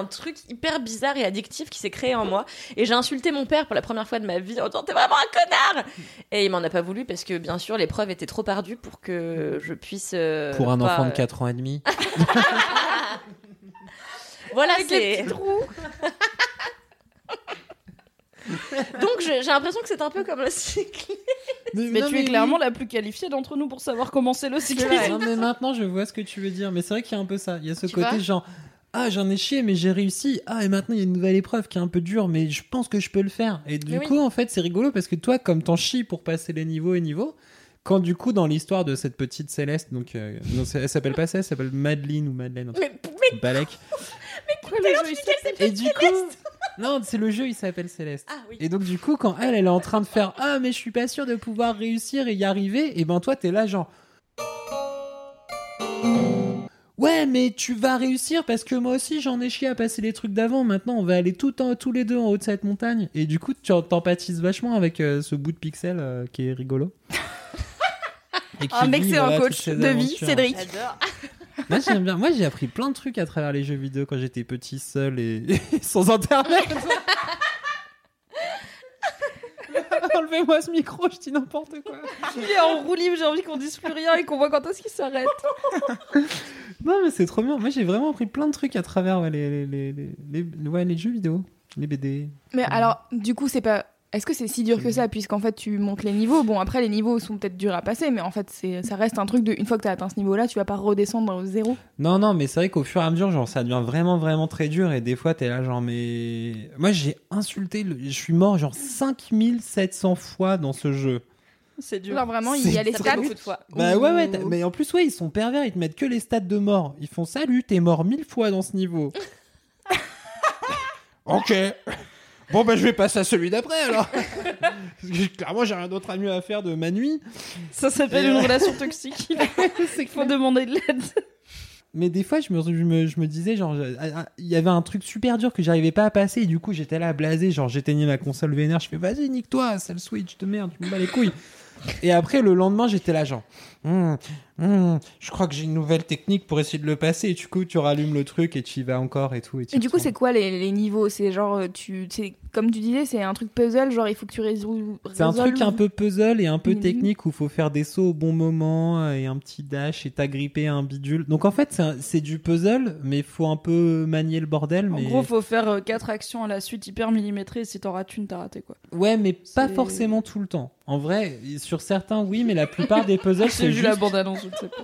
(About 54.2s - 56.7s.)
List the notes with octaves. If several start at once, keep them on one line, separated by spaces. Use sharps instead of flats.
A#4 D5 D#5 A5
C#4 D#5
D5 F5
A3 D4 F4 G4 A#4
A#2 A#3 C4 F4 C6
B2 D3 F3 G3